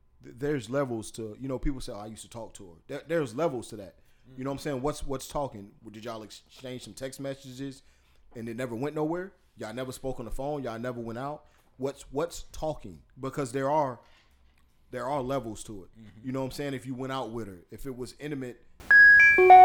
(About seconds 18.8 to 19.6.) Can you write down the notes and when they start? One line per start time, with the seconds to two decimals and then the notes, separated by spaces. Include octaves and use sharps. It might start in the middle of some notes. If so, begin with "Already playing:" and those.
18.91 G#6
19.20 D7
19.38 F#4
19.50 F#5